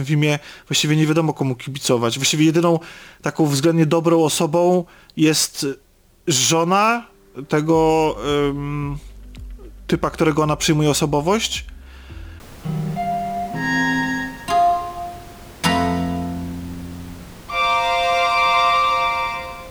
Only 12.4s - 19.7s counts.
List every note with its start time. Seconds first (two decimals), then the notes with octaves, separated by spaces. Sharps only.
12.65 D#3 F#3 G3
12.96 F5
13.54 E3 G#3 C4 A#5 G#6
14.48 F4 G#4
15.64 F2 A3 A4 B4 A#5 B5
17.52 C5 F5 A#5 D6